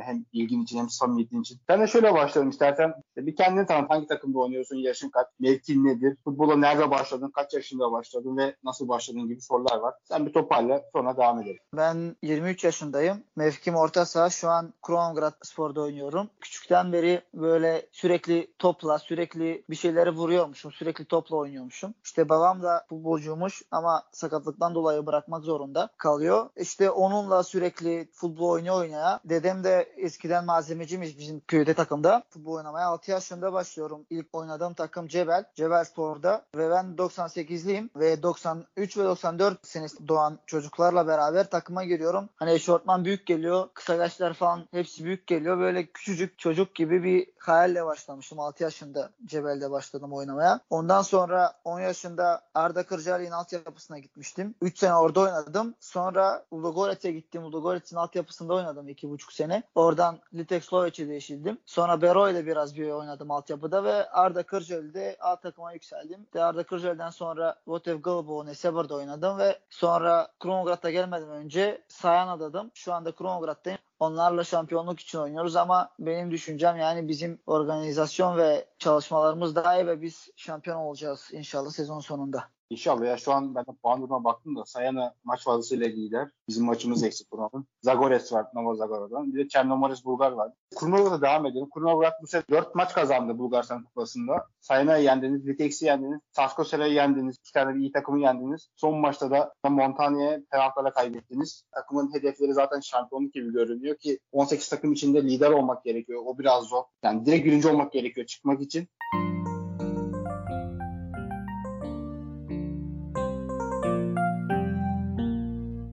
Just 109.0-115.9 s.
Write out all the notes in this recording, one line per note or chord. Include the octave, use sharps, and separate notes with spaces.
A#5
G2 F3 D4 C6
A#4
G1 G2 F3 D4 A#4
A#4
C5
F5
D5
G1 F2 F3 C4 F5
G5
C2 A#2 G3 F5
G5
A#5
C5
D2 D3 A#3 D4 D5
D2 D3 F3 D4
C2 C3 G3 C4 C5
C5
A#4
C5
A#2 F3 A#3 D5
F5
F2 C3 G3 G5
A#1 A#2 A#3